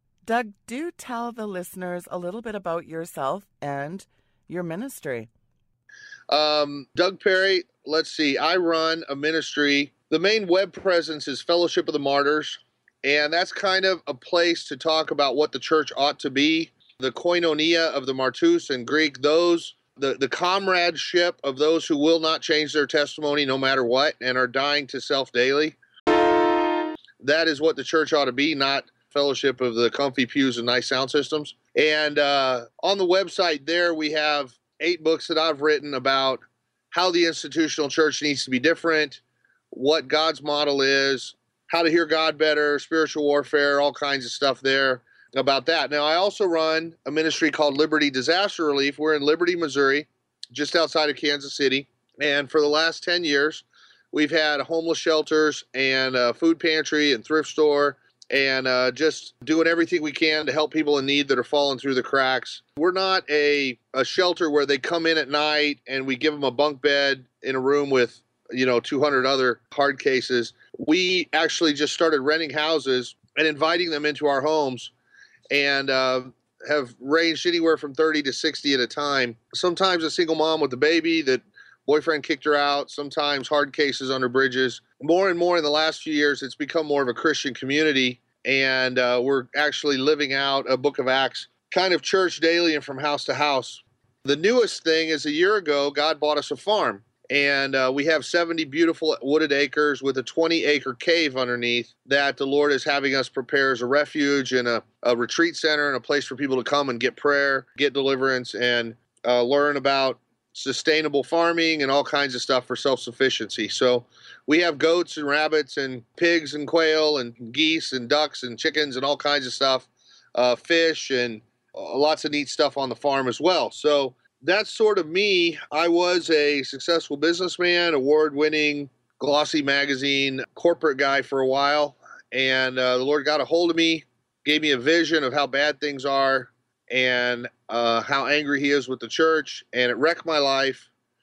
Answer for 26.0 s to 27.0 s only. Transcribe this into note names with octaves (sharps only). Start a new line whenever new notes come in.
D#4 F4 A4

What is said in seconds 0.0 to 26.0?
Doug, do tell the listeners a little bit about yourself and your ministry. Um, Doug Perry, let's see. I run a ministry. The main web presence is Fellowship of the Martyrs. And that's kind of a place to talk about what the church ought to be. The koinonia of the martus in Greek, those the, the comradeship of those who will not change their testimony no matter what and are dying to self daily.